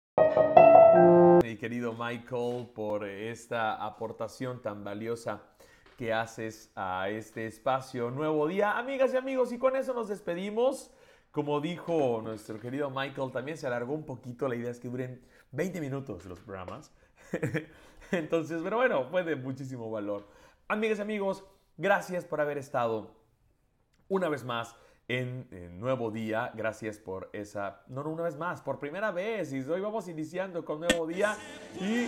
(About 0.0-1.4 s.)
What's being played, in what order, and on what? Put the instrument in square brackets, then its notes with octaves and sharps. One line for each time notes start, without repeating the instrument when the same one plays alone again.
[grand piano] D#5
D#5
E5
E5
[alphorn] F3 [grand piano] G5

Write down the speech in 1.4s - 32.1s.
mi querido Michael por esta aportación tan valiosa que haces a este espacio Nuevo Día. Amigas y amigos, y con eso nos despedimos. Como dijo nuestro querido Michael, también se alargó un poquito, la idea es que duren 20 minutos los programas. Entonces, pero bueno, fue de muchísimo valor. Amigas y amigos, gracias por haber estado una vez más en, Nuevo Día. Gracias por esa, no, no, una vez más, por primera vez. Y hoy vamos iniciando con Nuevo Día y